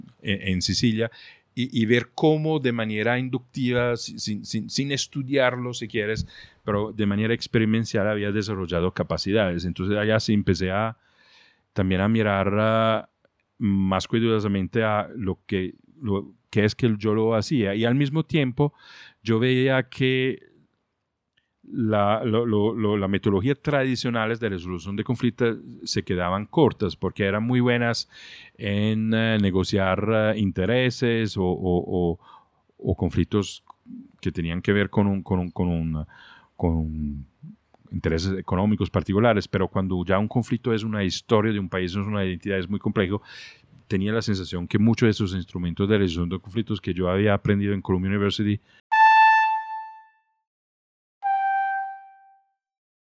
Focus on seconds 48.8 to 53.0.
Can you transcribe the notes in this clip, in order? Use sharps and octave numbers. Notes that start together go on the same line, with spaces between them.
A5
G5